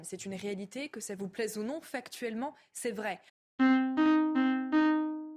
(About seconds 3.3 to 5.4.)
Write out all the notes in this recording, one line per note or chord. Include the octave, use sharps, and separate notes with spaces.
C4
D#4
C4
D#4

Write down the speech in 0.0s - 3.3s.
C'est une réalité, que ça vous plaise ou non, factuellement, c'est vrai.